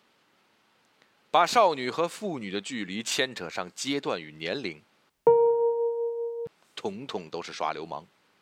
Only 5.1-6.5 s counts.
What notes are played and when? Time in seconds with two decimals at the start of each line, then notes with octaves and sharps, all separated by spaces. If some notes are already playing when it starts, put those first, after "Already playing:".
5.27 A#4